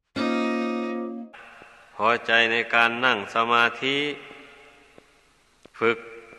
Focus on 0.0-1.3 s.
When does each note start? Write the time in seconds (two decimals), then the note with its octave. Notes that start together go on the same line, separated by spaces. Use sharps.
0.16 A#3 C#4 D#4 F4 C5 D6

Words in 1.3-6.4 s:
พอใจในการนั่งสมาธิฝึก